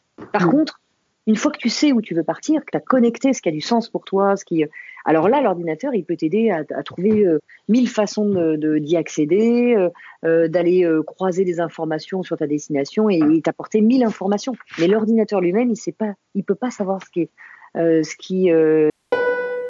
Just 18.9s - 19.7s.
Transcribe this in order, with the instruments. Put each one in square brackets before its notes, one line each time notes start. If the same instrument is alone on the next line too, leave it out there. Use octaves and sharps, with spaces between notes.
[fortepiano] B4